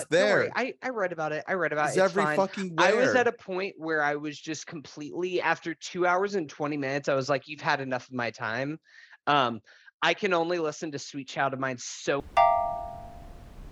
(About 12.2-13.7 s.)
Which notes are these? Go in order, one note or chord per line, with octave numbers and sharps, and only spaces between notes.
E5 F5 G5 A#5 D6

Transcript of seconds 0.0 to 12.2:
it. Don't worry, there. I I read about it. I read about He's it. It's every fine. fucking I was at a point where I was just completely after two hours and 20 minutes, I was like, you've had enough of my time. Um, I can only listen to Sweet Child of Mine so